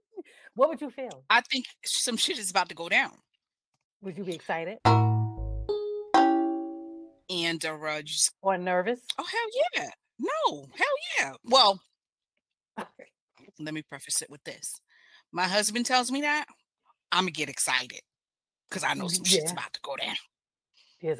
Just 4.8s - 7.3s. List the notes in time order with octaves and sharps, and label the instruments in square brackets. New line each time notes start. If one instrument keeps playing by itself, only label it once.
[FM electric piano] A2 [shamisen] E4 F#4 A#4
[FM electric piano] G#1
G#4
[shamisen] C#4 G4 [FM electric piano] E4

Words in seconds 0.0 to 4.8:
what would you feel? I think some shit is about to go down. Would you be excited